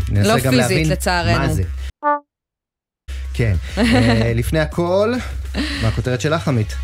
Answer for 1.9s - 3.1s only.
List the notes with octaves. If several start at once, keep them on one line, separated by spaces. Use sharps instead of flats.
D4